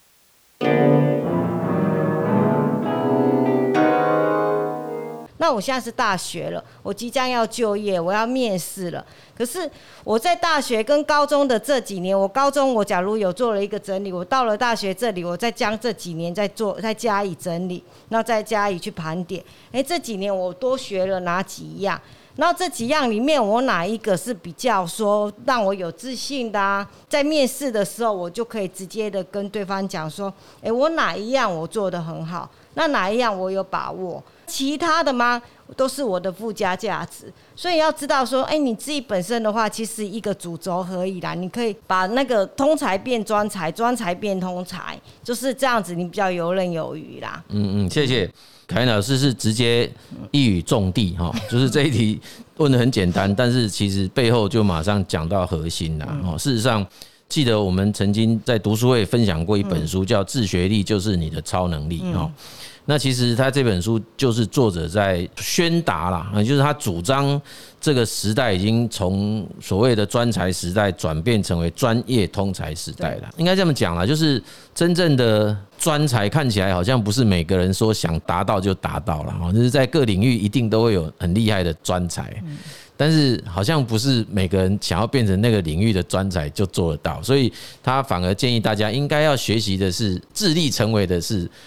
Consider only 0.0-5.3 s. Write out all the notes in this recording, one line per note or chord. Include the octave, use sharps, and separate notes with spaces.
A#1 D3 B3
F2 A#2 E3
A2 D#3 F#3 G3
A#2 D3 E3 G#3 A3 B3
C3 B3 D4 E4 G#4
G4
D#3 B3 C#4 D#4 G#4 B4 C5 D#5
A#3